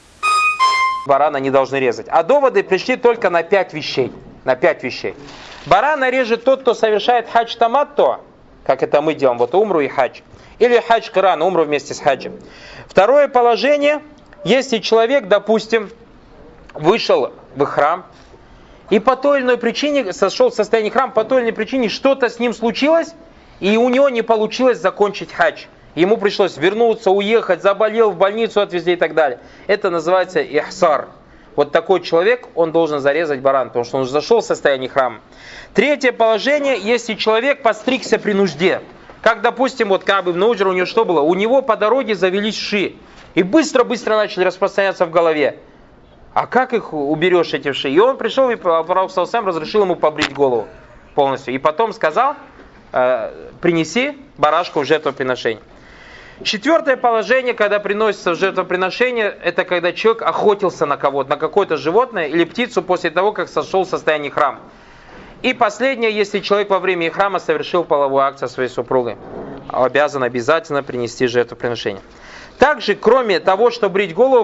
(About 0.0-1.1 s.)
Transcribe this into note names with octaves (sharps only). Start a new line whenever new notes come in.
D#6
C6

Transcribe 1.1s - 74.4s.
барана не должны резать. А доводы пришли только на пять вещей. На пять вещей. Барана режет тот, кто совершает хадж таматто, как это мы делаем, вот умру и хадж. Или хадж Коран, умру вместе с хаджем. Второе положение– если человек, допустим, вышел в храм, и по той или иной причине сошел в состояние храма, по той или иной причине что-то с ним случилось, и у него не получилось закончить хадж. Ему пришлось вернуться, уехать, заболел, в больницу отвезли и так далее. Это называется ихсар. Вот такой человек, он должен зарезать баран, потому что он зашел в состояние храма. Третье положение, если человек постригся при нужде. Как, допустим, вот Каб ибн у него что было? У него по дороге завелись ши. И быстро-быстро начали распространяться в голове. А как их уберешь, эти вши? И он пришел, и пророк сам разрешил ему побрить голову полностью. И потом сказал, э, принеси барашку в жертвоприношение. Четвертое положение, когда приносится в жертвоприношение, это когда человек охотился на кого-то, на какое-то животное или птицу после того, как сошел в состояние храма. И последнее, если человек во время храма совершил половую акцию своей супругой, обязан обязательно принести жертвоприношение. Также, кроме того, что брить голову,